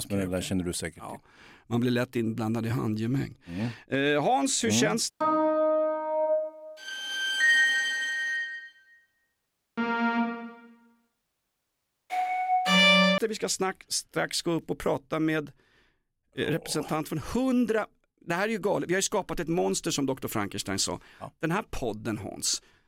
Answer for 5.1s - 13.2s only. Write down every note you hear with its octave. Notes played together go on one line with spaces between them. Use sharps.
D#4
G6
A#6
A#3
F#5
F#3 D5